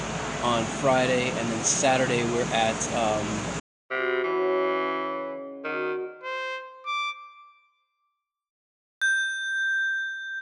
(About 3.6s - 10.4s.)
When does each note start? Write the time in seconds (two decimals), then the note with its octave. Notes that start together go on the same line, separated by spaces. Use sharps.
3.91 C3 B3 F#4
4.24 E3 F#3 C#4 D#4
4.83 C#3 G5
5.65 D#3 F#4 G#4 D5
6.24 C5
6.86 D6
9.02 G6